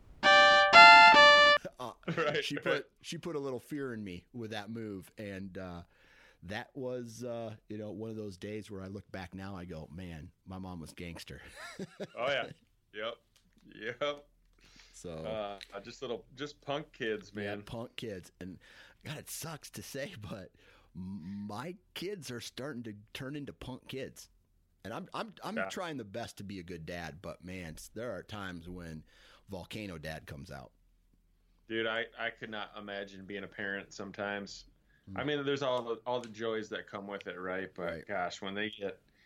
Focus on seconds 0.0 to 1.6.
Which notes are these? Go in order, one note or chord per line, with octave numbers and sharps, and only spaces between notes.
D5 G5
F5 A5
D5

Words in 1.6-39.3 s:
uh, Right, she put she put a little fear in me with that move, and uh, that was uh, you know one of those days where I look back now, I go, "Man, my mom was gangster." Oh yeah. yep. Yep. so. Uh, just little, just punk kids, Yeah, man. punk kids. And God, it sucks to say, but my kids are starting to turn into punk kids. And I'm I'm I'm Yeah. trying the best to be a good dad, but man, there are times when volcano dad comes out. Dude, I, I could not imagine being a parent sometimes. I mean, there's all the all the joys that come with it, right? But Right. gosh, when they get